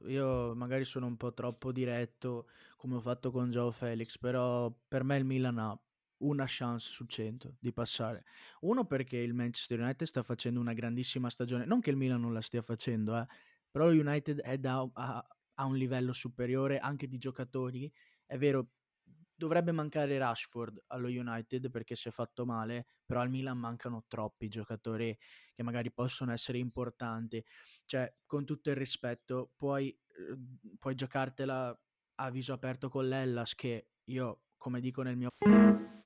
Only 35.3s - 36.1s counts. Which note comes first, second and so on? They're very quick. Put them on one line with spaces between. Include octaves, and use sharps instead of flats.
G#4 G#3 A#3 E4